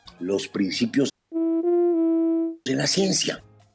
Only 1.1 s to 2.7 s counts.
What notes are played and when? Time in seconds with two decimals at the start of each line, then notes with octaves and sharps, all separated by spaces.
1.33 E4
1.63 F4
1.94 E4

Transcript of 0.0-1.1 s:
Los principios